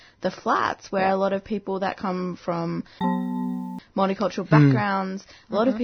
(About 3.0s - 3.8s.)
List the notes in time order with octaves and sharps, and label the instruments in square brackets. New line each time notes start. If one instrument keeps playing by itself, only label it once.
[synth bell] F#3 B3 A5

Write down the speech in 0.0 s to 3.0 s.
the flats, where a lot of people that come from